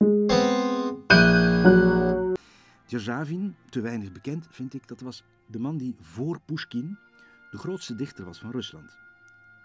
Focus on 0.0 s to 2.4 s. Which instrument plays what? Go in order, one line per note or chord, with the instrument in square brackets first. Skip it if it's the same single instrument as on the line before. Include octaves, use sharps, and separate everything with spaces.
[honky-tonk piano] G#3
[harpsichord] B3 C4
[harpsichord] A#1 E4 [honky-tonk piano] F#6 G6 D#7
[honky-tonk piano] F#3 F#6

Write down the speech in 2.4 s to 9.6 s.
Djerzhavin, te weinig bekend vind ik, dat was de man die voor Pushkin de grootste dichter was van Rusland.